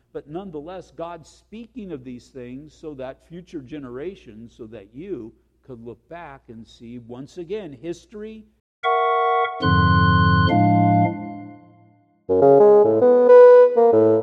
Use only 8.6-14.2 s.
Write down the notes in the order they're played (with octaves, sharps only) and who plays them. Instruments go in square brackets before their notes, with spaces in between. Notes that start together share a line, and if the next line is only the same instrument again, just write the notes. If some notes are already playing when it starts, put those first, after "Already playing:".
[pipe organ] A#4 E5 F#5 C#6
F2 G#2 D3 F3 C6 F#6
A2 F3 G#3 D4 F5
[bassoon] F#2
C#3
G#3
A2
B3
B4
A#3
A2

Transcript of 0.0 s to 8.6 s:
but nonetheless, God's speaking of these things so that future generations, so that you could look back and see once again, history